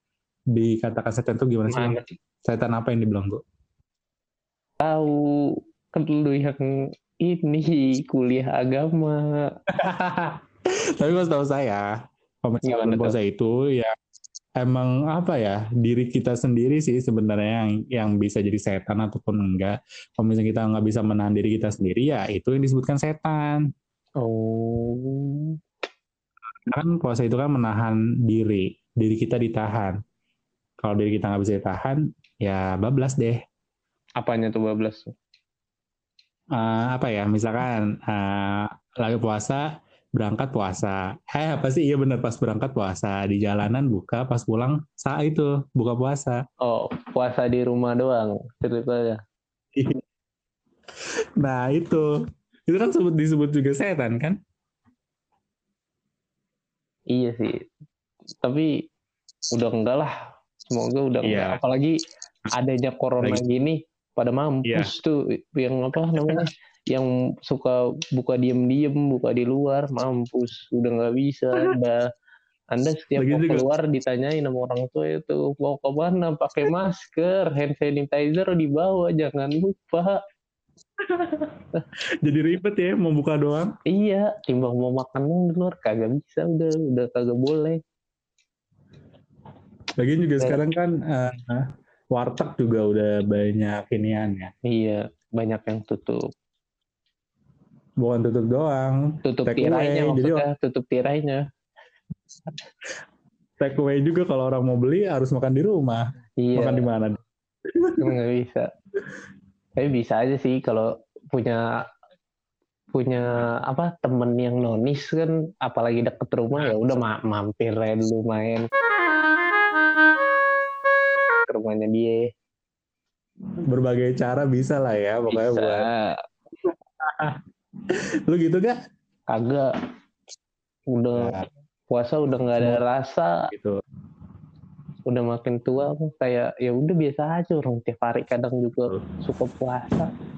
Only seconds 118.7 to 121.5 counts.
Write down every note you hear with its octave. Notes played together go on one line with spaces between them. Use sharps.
C#5
A#4
G#4
F4
D#4
D#4
F4
G#4
D#4
D#4
C#5
C#5
C#5
A#4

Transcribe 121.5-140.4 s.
ke rumahnya dia. Berbagai cara bisa lah ya pokoknya bisa. buat lu gitu gak kagak udah Ya, puasa udah nggak ada rasa. gitu. Udah makin tua kayak ya udah biasa aja orang tiap hari kadang juga suka puasa.